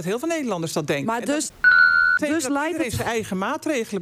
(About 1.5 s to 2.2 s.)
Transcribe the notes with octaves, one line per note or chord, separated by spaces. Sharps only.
F#6
F6
F#6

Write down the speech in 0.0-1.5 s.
heel veel Nederlanders dat denken. Maar dus,